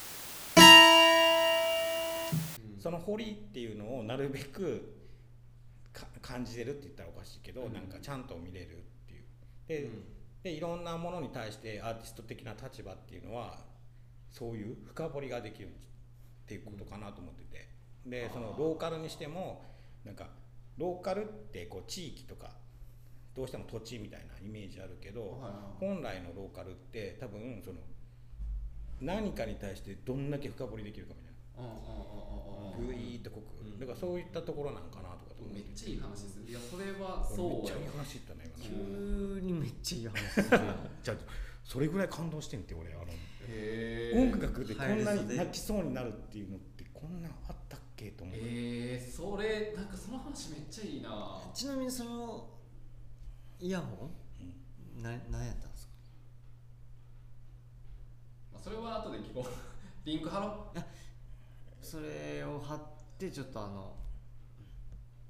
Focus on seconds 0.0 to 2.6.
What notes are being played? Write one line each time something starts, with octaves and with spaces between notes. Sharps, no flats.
E4 A#5